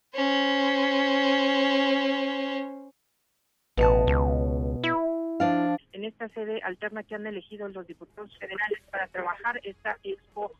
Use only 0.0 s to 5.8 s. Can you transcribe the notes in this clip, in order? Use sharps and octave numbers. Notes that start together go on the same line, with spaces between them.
C#4 C5
A1 B2 A5
C#2
E4
F3 D4 F5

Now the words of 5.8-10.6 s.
en esta sede alterna que han elegido los diputados federales para trabajar esta expo